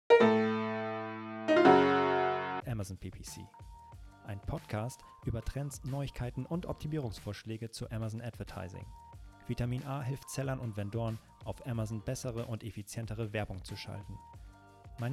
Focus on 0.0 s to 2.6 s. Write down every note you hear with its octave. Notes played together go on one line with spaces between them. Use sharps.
A#4
A2 A4
D#4
F4
F#2 C#3 F#4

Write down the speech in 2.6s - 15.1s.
Amazon PPC. Ein Podcast über Trends, Neuigkeiten und Optimierungsvorschläge zu Amazon Advertising. Vitamin A hilft Sellern und Vendoren, auf Amazon bessere und effizientere Werbung zu schalten. Mein